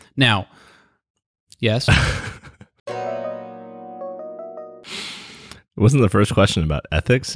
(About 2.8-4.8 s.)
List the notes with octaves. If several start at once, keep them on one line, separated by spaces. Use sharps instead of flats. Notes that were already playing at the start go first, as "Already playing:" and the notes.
A#2 F#3 B3 D#4 C#5
E5
D#5
C#5
D#5
E5
D#5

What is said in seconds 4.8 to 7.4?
Wasn't the first question about ethics?